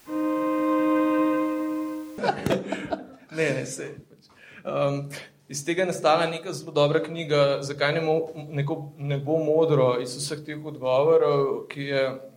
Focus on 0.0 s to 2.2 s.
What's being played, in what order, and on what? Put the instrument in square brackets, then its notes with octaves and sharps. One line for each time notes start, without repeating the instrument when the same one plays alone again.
[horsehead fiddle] D#4 C5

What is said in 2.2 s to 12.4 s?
ne, ne, se. Pač. Um, iz tega je nastala neka zelo dobra knjiga, zakaj ne, mo, neko, ne bo modro iz vseh teh odgovorov, ki je